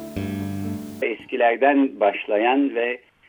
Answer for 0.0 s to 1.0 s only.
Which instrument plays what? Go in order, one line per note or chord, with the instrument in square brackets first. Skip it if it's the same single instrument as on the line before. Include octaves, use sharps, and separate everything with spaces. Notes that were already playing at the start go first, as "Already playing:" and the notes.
Already playing: [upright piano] D2 D3 A3 E4
[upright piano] D2 [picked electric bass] G2
[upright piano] D3
A3